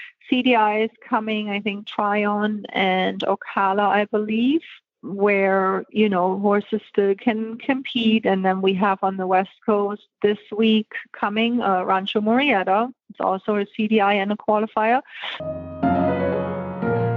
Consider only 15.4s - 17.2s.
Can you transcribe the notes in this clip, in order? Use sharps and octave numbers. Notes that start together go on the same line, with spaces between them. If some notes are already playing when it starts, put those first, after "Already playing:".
Already playing: F2 D#3 D#5
F#2 C#3 F3 F5
D#5
B4
C#5
G#4
A#2 F3 A#4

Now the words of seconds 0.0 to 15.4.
CDIs coming, I think Tryon and Ocala, I believe, where, you know, horses can compete. And then we have on the West Coast this week coming uh, Rancho Murrieta. It's also a CDI and a qualifier.